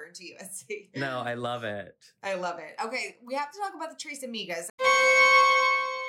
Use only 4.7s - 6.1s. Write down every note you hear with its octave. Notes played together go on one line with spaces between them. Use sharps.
C5 C#6